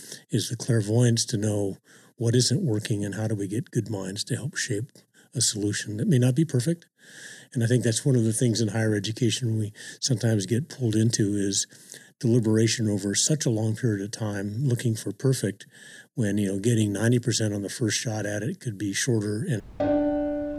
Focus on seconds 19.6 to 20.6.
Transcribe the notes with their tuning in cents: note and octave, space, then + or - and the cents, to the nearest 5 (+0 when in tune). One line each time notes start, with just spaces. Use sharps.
D4 +0 G5 -45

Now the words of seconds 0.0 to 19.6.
is the clairvoyance to know what isn't working and how do we get good minds to help shape a solution that may not be perfect. And I think that's one of the things in higher education we sometimes get pulled into is deliberation over such a long period of time looking for perfect when you know getting 90% on the first shot at it could be shorter and